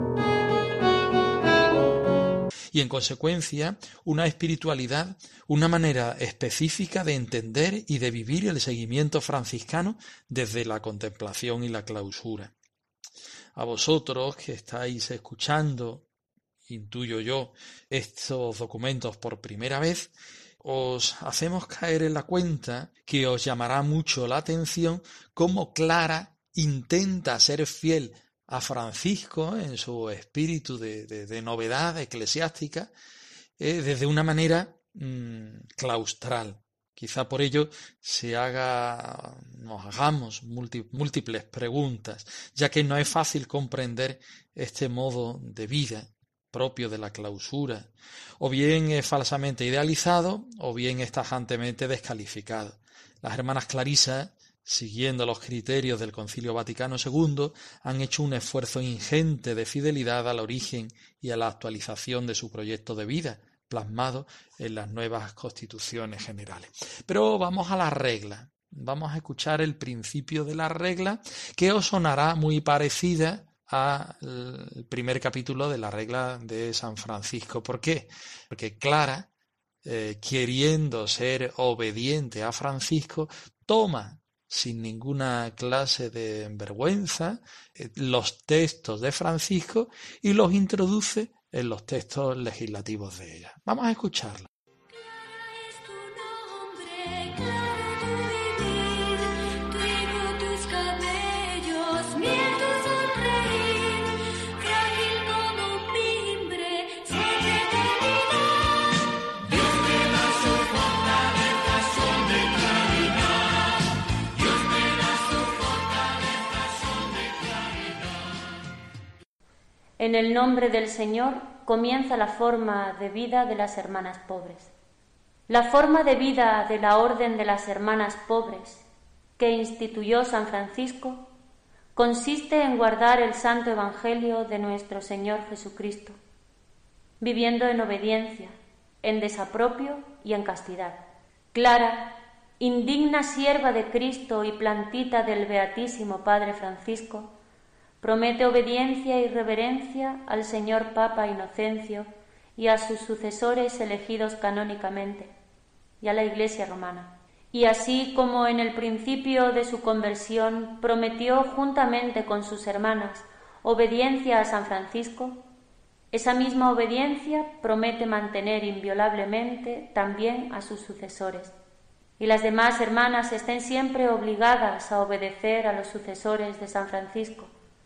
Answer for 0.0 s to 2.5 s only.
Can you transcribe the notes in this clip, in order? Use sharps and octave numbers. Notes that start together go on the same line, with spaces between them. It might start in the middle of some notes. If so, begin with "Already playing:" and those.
Already playing: E1 B2
E2 G#4
E1 G#4
E1 F#4
E1 F#4
C#2 E4
C#3 C#4
F#3 C#4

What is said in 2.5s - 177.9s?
Y en consecuencia, una espiritualidad, una manera específica de entender y de vivir el seguimiento franciscano desde la contemplación y la clausura. A vosotros que estáis escuchando, intuyo yo, estos documentos por primera vez, os hacemos caer en la cuenta que os llamará mucho la atención cómo Clara intenta ser fiel a Francisco en su espíritu de, novedad eclesiástica eh, desde una manera mm, claustral. Quizá por ello se haga, nos hagamos múltiples preguntas, ya que no es fácil comprender este modo de vida propio de la clausura, o bien es falsamente idealizado, o bien es tajantemente descalificado. Las hermanas Clarisas siguiendo los criterios del Concilio Vaticano II, han hecho un esfuerzo ingente de fidelidad al origen y a la actualización de su proyecto de vida, plasmado en las nuevas constituciones generales. Pero vamos a la regla. Vamos a escuchar el principio de la regla, que os sonará muy parecida al primer capítulo de la regla de San Francisco. ¿Por qué? Porque Clara, eh, queriendo ser obediente a Francisco, toma sin ninguna clase de vergüenza eh, los textos de Francisco y los introduce en los textos legislativos de ella. Vamos a escucharla. En el nombre del Señor comienza la forma de vida de las hermanas pobres. La forma de vida de la Orden de las Hermanas Pobres que instituyó San Francisco consiste en guardar el Santo Evangelio de nuestro Señor Jesucristo, viviendo en obediencia, en desapropio y en castidad. Clara, indigna sierva de Cristo y plantita del Beatísimo Padre Francisco, Promete obediencia y reverencia al señor Papa Inocencio y a sus sucesores elegidos canónicamente, y a la Iglesia romana. Y así como en el principio de su conversión prometió juntamente con sus hermanas obediencia a San Francisco, Esa misma obediencia promete mantener inviolablemente también a sus sucesores. Y las demás hermanas estén siempre obligadas a obedecer a los sucesores de San Francisco,